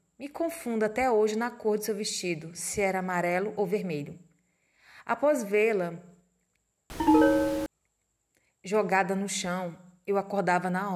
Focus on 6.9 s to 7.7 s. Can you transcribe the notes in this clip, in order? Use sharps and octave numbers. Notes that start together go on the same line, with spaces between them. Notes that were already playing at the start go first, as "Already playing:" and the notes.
E4
D#4
A#4
C#5